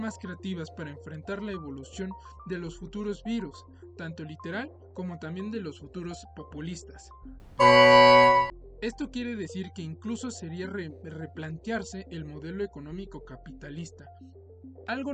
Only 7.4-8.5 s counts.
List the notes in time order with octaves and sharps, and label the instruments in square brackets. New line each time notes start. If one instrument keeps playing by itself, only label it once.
[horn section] B2 C#5 B5